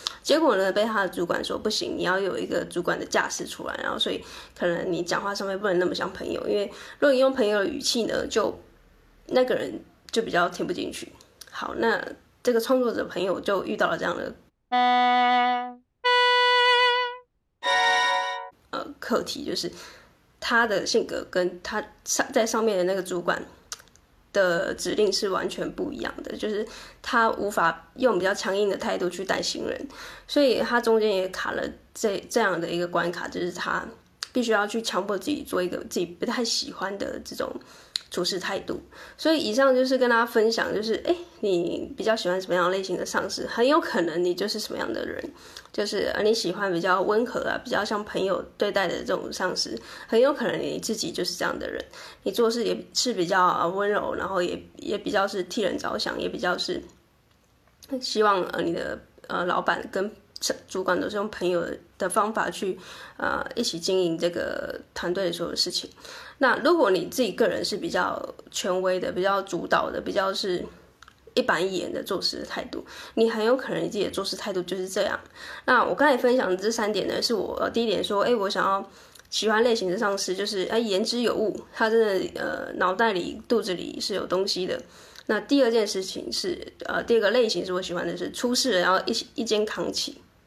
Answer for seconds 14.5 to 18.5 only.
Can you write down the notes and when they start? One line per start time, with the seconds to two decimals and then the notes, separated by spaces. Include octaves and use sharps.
14.73 B3
16.05 B4
17.64 A#4 C#5 F#5 B5 A#6